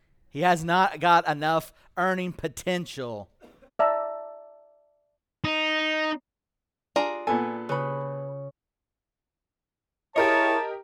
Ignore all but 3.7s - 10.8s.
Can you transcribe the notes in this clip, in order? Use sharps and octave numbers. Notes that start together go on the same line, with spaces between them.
D5 E5 A5 A#5
D#4
D4 F4 G#4 A#5
A#2 B3 A4 G#5
C#3 B4 B5
E4 G4 G#4 A#4 C#5 D#5 A5